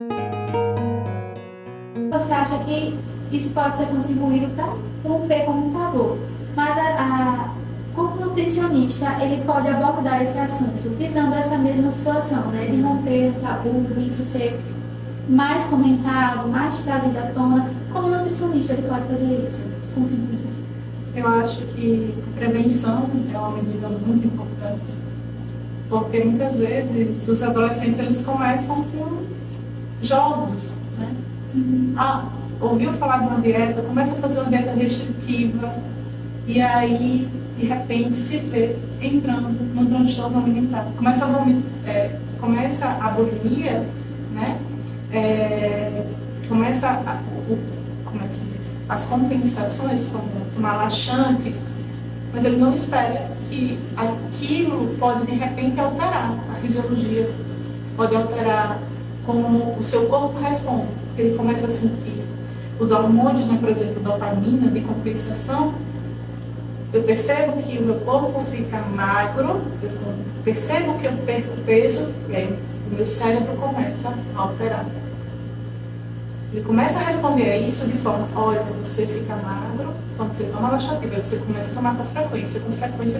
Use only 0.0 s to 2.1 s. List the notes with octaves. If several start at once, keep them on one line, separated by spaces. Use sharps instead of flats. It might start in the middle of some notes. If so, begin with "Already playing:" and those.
Already playing: A#3
G#4
G#2
G#4
G#2
A#4
A#3 B4
F#3
F#3
B2
A#3